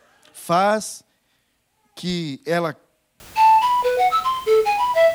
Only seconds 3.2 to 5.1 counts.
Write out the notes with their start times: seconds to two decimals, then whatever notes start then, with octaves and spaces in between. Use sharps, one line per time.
3.36 A5
3.62 B5
3.84 B4
3.98 F#5
4.11 E6
4.24 C6
4.46 A4
4.65 G#5
4.79 B5
4.95 E5